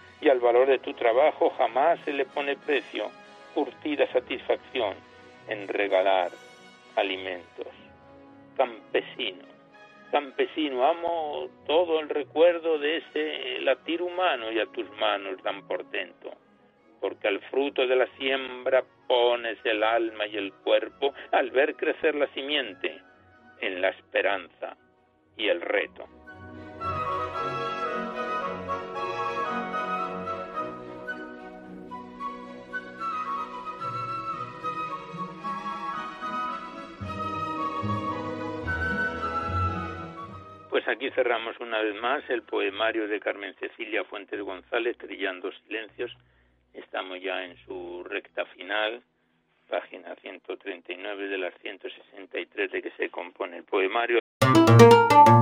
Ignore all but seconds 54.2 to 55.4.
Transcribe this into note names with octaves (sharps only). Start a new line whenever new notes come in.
C3
E4
A#2
A#3
A#4
D4
A#2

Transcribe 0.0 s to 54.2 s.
Y al valor de tu trabajo jamás se le pone precio, curtida satisfacción en regalar alimentos. Campesino, campesino, amo todo el recuerdo de ese latir humano y a tus manos dan portento, porque al fruto de la siembra pones el alma y el cuerpo al ver crecer la simiente en la esperanza y el reto. Pues aquí cerramos una vez más el poemario de Carmen Cecilia Fuentes González, Trillando Silencios. Estamos ya en su recta final, página 139 de las 163 de que se compone el poemario.